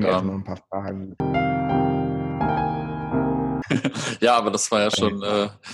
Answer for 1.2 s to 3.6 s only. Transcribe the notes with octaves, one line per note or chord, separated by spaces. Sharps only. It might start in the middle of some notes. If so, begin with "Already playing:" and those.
Already playing: F2 C3 D#3 G3 G5
F5
F2 C3 D#3 G3 G5
C2 C3 D#3 A#3 G#5
G5
G#5
C2 C3 D#3 A#3